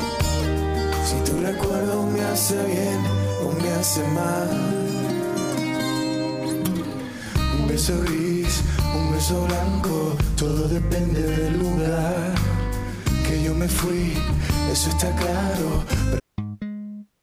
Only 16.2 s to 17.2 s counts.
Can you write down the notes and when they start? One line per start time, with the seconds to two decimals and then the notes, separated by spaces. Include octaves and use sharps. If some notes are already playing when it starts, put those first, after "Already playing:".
16.38 G#2
16.62 G#3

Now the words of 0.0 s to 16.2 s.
Si tu recuerdo me hace bien o me hace mal. Un beso gris, un beso blanco, todo depende del lugar. Que yo me fui, eso está claro,